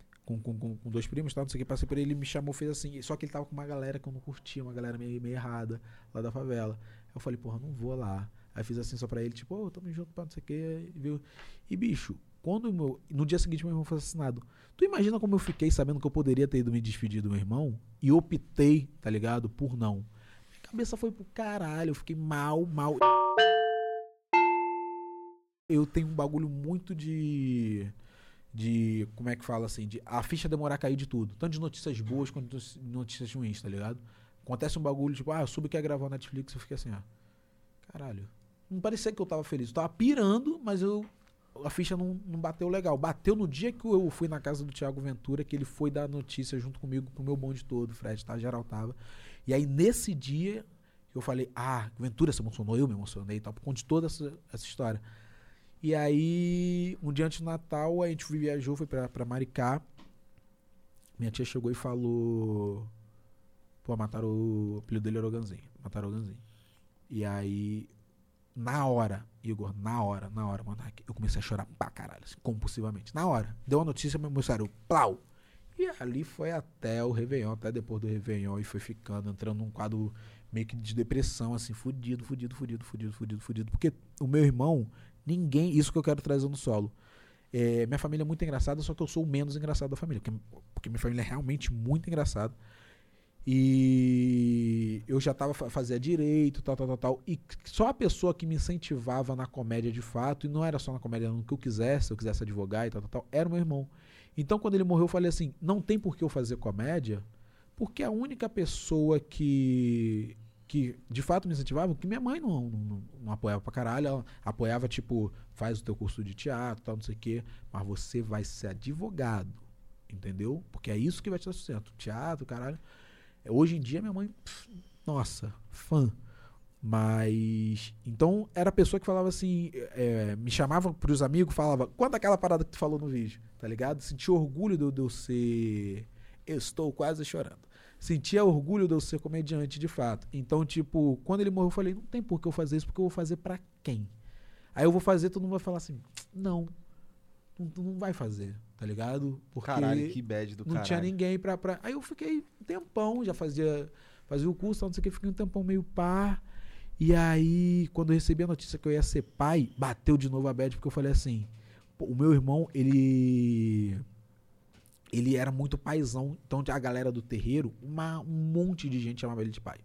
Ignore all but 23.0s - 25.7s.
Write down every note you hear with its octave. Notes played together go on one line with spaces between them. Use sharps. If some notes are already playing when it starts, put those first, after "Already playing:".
F#4 D5 A#5 D6
A4 F5 G6 A6 F#7
F4 A5 C7 E7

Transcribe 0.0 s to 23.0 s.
com, com, com, dois primos, não sei o que, passei por ele, ele me chamou, fez assim, só que ele tava com uma galera que eu não curtia, uma galera meio, meio errada, lá da favela. Eu falei, porra, não vou lá. Aí fiz assim só pra ele, tipo, ô, tamo junto, não sei o que, viu? E bicho, quando meu, no dia seguinte meu irmão foi assassinado, tu imagina como eu fiquei sabendo que eu poderia ter ido me despedir do meu irmão e optei, tá ligado, por não. Minha cabeça foi pro caralho, eu fiquei mal, mal.